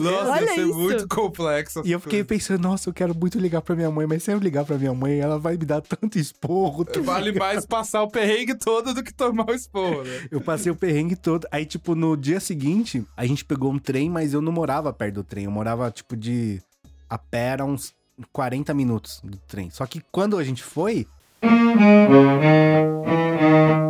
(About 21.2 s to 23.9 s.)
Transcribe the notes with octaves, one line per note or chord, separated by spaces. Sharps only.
A#3
G#3
C#3
D#3
E3
D#3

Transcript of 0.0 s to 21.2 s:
Nossa, Olha ia ser isso. muito complexo. E eu fiquei pensando, nossa, eu quero muito ligar pra minha mãe, mas se eu ligar pra minha mãe, ela vai me dar tanto esporro. tá Vale ligado? mais passar o perrengue todo do que tomar o esporro, né? Eu passei o perrengue todo. Aí, tipo, no dia seguinte, a gente pegou um trem, mas eu não morava perto do trem. Eu morava, tipo, de. A pé era uns 40 minutos do trem. Só que quando a gente foi,